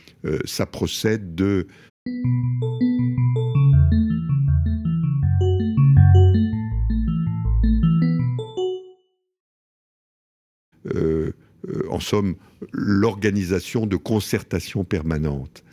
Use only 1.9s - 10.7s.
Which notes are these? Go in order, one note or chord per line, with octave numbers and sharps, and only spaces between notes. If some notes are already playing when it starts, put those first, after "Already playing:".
B3
B2
B2
A4
B3
B2
B2
A4
C#3
E2
A3
E3
C#3
E2
A3
E3
C#3
F#2
F#4
A3
C#3
F#2
F#4
A3
A2
A1
A3
E3
A2
A1
A3
E3
B3
B2
A4
F#4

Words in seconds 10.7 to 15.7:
euh, en somme, l'organisation de concertation permanente.